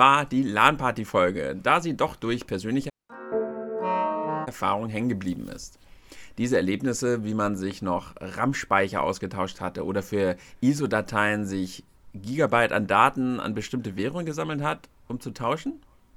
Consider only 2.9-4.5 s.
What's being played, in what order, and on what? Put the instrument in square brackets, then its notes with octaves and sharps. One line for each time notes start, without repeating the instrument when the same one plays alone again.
[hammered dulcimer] A#3 C4 F#4
[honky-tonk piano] A3
[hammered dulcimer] G#2 D#4 D#5 [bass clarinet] F#3
[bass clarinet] D#3 [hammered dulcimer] E5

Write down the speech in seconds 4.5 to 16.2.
Erfahrung hängen geblieben ist. Diese Erlebnisse, wie man sich noch RAM-Speicher ausgetauscht hatte oder für ISO-Dateien sich Gigabyte an Daten an bestimmte Währungen gesammelt hat, um zu tauschen,